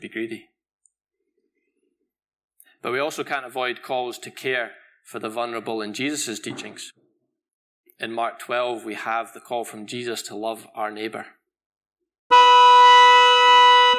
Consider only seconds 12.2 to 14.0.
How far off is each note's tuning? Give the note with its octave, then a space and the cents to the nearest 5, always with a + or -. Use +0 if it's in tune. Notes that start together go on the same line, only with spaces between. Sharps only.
B4 +0 B5 +0 E6 -40